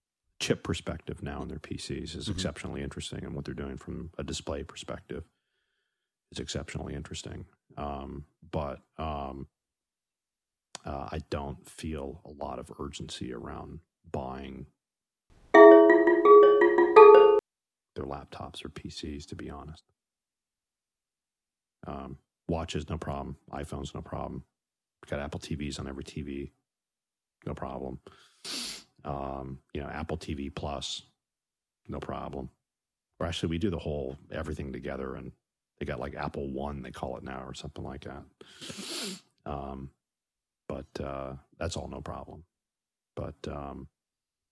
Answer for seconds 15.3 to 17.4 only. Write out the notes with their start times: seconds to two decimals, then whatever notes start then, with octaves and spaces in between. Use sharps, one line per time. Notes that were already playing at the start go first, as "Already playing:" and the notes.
15.54 E4 G#4 E5
15.71 C#5
15.90 F4
16.07 F4
16.25 G#4
16.43 C#5
16.61 F4
16.78 F4
16.96 G#4 A4 A5
17.15 C5